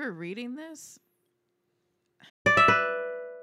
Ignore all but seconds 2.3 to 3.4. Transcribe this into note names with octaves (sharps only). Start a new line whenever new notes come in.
D5
E5
B4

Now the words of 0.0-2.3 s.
were reading this,